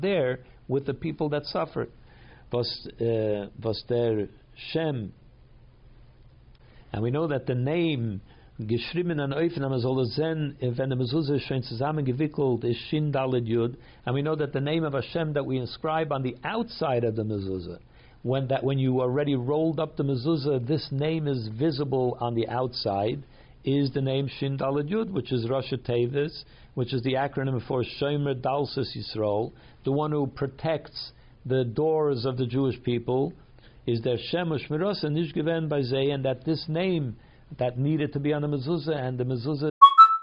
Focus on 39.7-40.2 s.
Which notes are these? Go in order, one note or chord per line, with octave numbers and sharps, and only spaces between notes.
C#6
E6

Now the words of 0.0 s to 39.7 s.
there with the people that suffered. Was uh, was there Shem, and we know that the name geschrieben an Eufen, man soll sehen, wenn der Mezuzah schön zusammengewickelt ist, Shin Daled Yud, and we know that the name of Hashem that we inscribe on the outside of the Mezuzah, when that when you already rolled up the Mezuzah, this name is visible on the outside, is the name Shin Daled Yud, which is Rosh Tevis, which is the acronym for Shomer Dalsis Yisrael, the one who protects the doors of the Jewish people, is there Shem Ushmiros and Nishgeven by and that this name that needed to be on the mezuzah, and the mezuzah